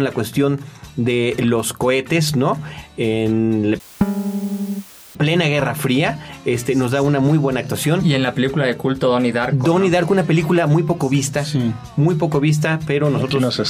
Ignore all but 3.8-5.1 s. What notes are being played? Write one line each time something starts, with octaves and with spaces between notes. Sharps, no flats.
G3 G#3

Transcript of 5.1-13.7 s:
plena Guerra Fría, este, nos da una muy buena actuación. Y en la película de culto Donnie Darko. Donnie. Darko, una película muy poco vista, Sí. muy poco vista, pero nosotros